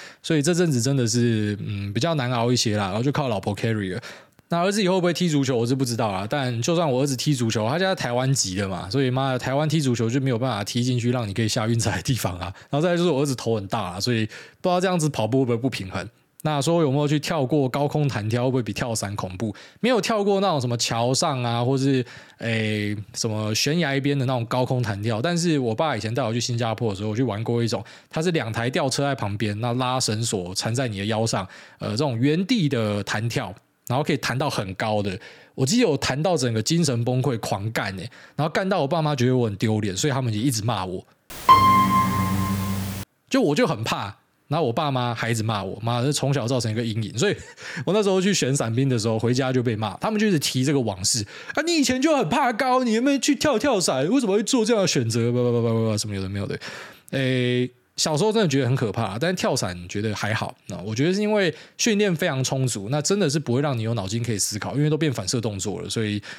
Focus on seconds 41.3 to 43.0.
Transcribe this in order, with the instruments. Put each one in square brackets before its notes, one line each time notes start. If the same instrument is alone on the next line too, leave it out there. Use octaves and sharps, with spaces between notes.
[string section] B1 G2 [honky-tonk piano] C6